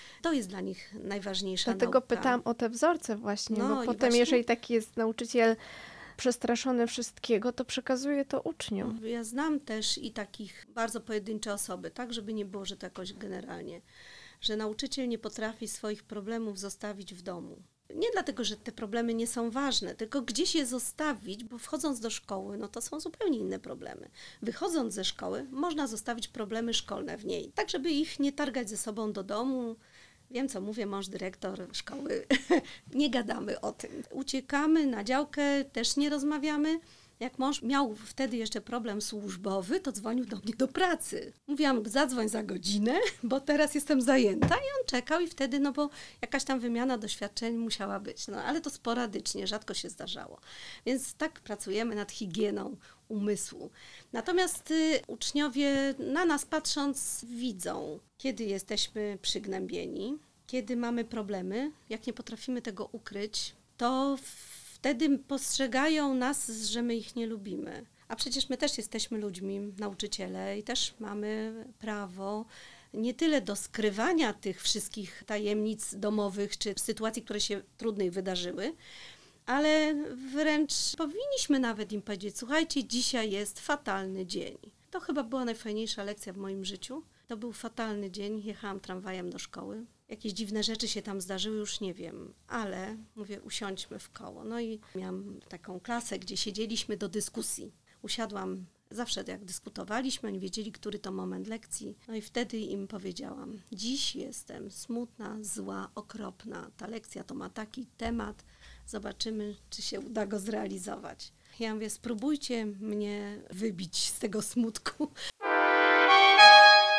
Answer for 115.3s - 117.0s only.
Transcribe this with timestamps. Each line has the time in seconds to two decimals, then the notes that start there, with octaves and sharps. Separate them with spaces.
115.42 D#4 F4 G4 A4 B4
116.07 G4 G5 C#6
116.38 D#5 G#5